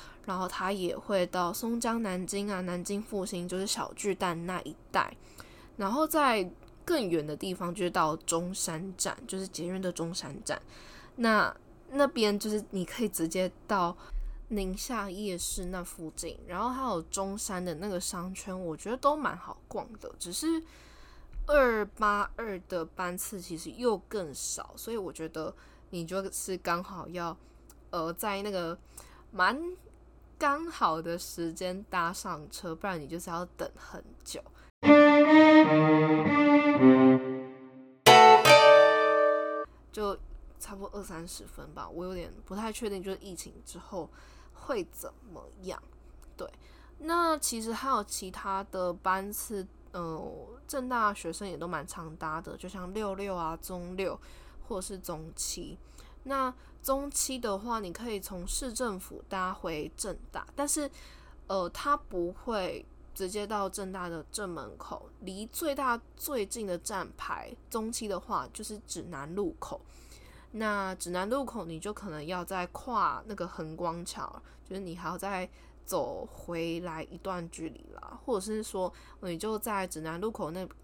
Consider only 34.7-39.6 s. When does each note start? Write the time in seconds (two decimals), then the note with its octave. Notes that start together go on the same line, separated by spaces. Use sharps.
34.84 D4
35.27 D#4
35.67 D#3
36.27 D4
36.79 C3
38.06 A3 F#4 A4 B4
38.45 D#4 A4 D5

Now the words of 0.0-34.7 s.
然后它也会到松江、南京啊，南京复兴就是小巨蛋那一带，然后在。更远的地方就是到中山站，就是捷运的中山站。那那边就是你可以直接到宁夏夜市那附近，然后还有中山的那个商圈，我觉得都蛮好逛的。只是二八二的班次其实又更少，所以我觉得你就是刚好要呃在那个蛮刚好的时间搭上车，不然你就是要等很久